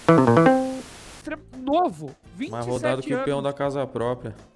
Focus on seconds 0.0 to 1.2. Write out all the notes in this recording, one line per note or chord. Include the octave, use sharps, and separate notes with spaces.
E3
C3
A#2
E3
C4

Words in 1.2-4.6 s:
novo, 27 Mais rodado que o peão da casa própria.